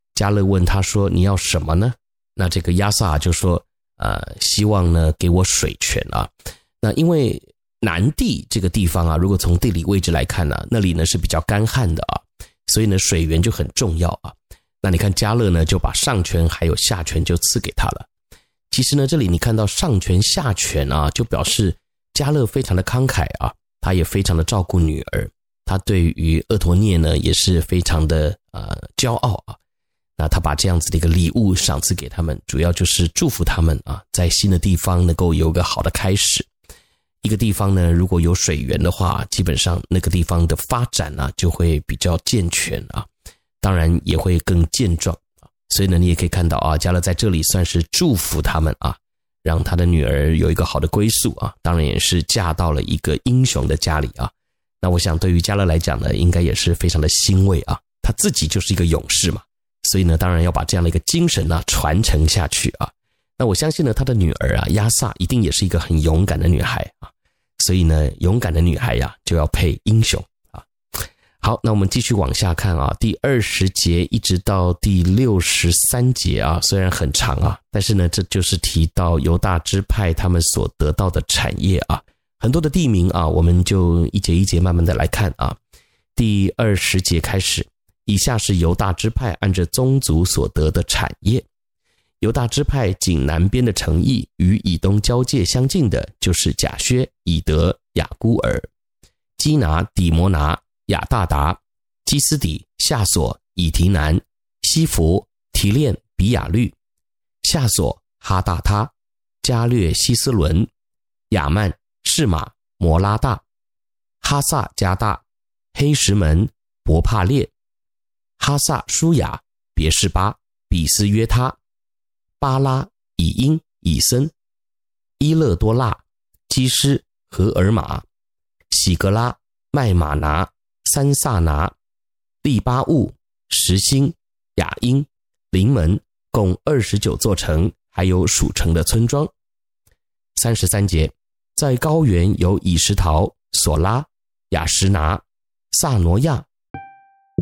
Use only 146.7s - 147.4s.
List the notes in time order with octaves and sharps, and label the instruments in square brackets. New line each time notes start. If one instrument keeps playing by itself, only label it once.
[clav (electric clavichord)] G5